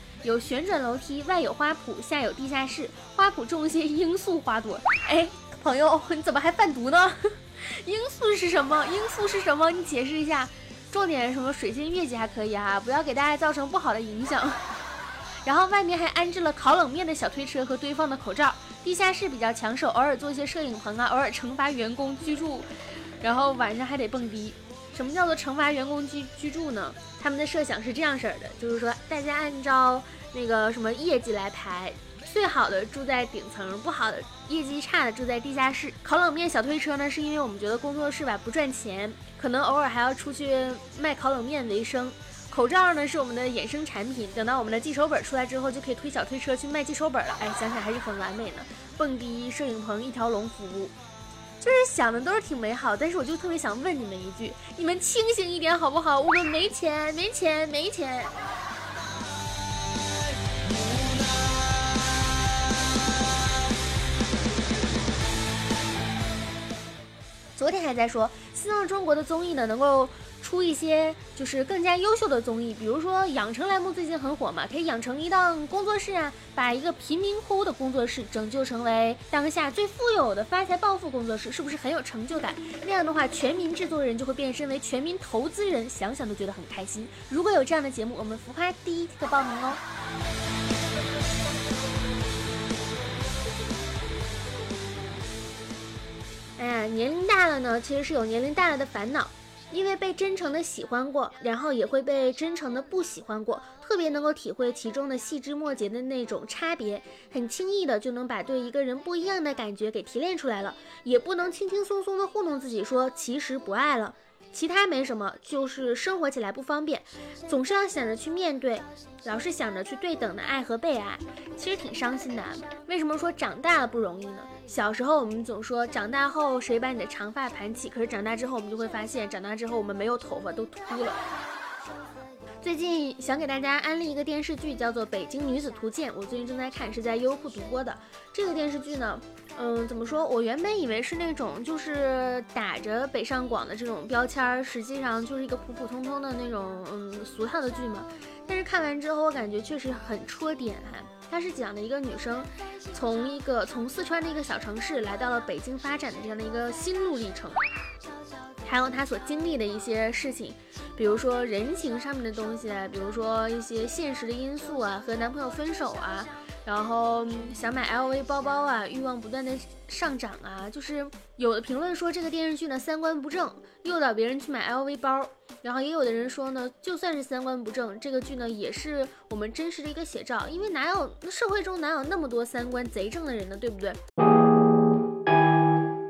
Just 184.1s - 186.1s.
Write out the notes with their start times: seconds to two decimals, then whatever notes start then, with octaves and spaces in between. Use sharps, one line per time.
184.18 E3 A#3 G4 G#4
185.27 D#3 E4 G4 G#5 G#6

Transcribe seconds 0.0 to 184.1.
有旋转楼梯，外有花圃，下有地下室，花圃种一些罂粟花朵。哎，朋友，你怎么还贩毒呢？罂粟是什么？罂粟是什么？你解释一下。重点什么水晶月季还可以啊，不要给大家造成不好的影响。然后外面还安置了烤冷面的小推车和堆放的口罩。地下室比较抢手，偶尔做一些摄影棚啊，偶尔惩罚员工居住，然后晚上还得蹦迪。什么叫做惩罚员工居居住呢？他们的设想是这样式儿的，就是说大家按照那个什么业绩来排，最好的住在顶层，不好的业绩差的住在地下室。烤冷面小推车呢，是。因为我们觉得工作室吧不赚钱，可能偶尔还要出去卖烤冷面为生。口罩呢是。我们的衍生产品，等到我们的记手本出来之后，就可以推小推车去卖记手本了。哎，想想还是。很完美的，蹦迪、摄影棚一条龙服务。就是想的都是挺美好，但是我就特别想问你们一句：你们清醒一点好不好？我们没钱，没钱，没钱。昨天还在说，希望中国的综艺呢能够。出一些就是更加优秀的综艺，比如说养成栏目最近很火嘛，可以养成一档工作室啊，把一个贫民窟的工作室拯救成为当下最富有的发财暴富工作室，是不是很有成就感？那样的话，全民制作人就会变身为全民投资人，想想都觉得很开心。如果有这样的节目，我们浮夸第一个报名哦。哎呀，年龄大了呢，其实是有年龄大了的烦恼。因为被真诚的喜欢过，然后也会被真诚的不喜欢过，特别能够体会其中的细枝末节的那种差别，很轻易的就能把对一个人不一样的感觉给提炼出来了，也不能轻轻松松的糊弄自己说其实不爱了。其他没什么，就是生活起来不方便，总是要想着去面对，老是想着去对等的爱和被爱，其实挺伤心的。为什么说长大了不容易呢？小时候我们总说长大后谁把你的长发盘起，可是长大之后我们就会发现，长大之后我们没有头发都秃了。最近想给大家安利一个电视剧，叫做《北京女子图鉴》，我最近正在看，是在优酷独播的。这个电视剧呢。嗯，怎么说？我原本以为是那种就是打着北上广的这种标签儿，实际上就是一个普普通通的那种嗯俗套的剧嘛。但是看完之后，我感觉确实很戳点哈。它是讲的一个女生从一个从四川的一个小城市来到了北京发展的这样的一个心路历程，还有她所经历的一些事情，比如说人情上面的东西，比如说一些现实的因素啊，和男朋友分手啊。然后想买 LV 包包啊，欲望不断的 上涨啊，就是 有的评论说这个电视剧呢三观不正，诱导别人去买 LV 包。然后也有的人说呢，就算是三观不正，这个剧呢也是我们真实的一个写照，因为哪有社会中哪有那么多三观贼正的人呢，对不对？